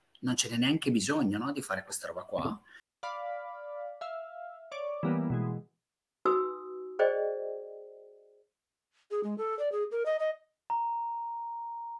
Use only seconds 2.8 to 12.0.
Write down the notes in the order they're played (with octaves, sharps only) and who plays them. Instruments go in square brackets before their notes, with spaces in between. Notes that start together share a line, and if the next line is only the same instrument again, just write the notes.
[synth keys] D5 F5 B5
E5 F5
C#5 D5 D6
E3 G3 A#3 B3
B2 E3 G#3
[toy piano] D#4 F#4 B4 G#5 D#6 E6
G#4 C5 D5 D#5 G5
[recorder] G#4
G#3
A4
D5
G#4
A#4
D#5
D#5
[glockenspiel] A#5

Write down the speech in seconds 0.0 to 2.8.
non ce n'è neanche bisogno no, di fare questa roba qua.